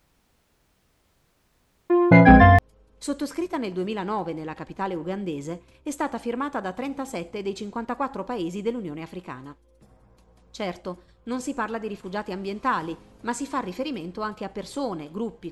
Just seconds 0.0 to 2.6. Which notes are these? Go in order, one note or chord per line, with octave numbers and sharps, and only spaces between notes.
F4
A#2 F3 C#4 B4 E5 C7
A#1 G#3 C4 B4 G5 G#6
F#2 F5 C6 A6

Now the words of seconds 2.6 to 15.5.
Sottoscritta nel 2009 nella capitale ugandese, è stata firmata da 37 dei 54 paesi dell'Unione Africana. Certo, non si parla di rifugiati ambientali, ma si fa riferimento anche a persone, gruppi,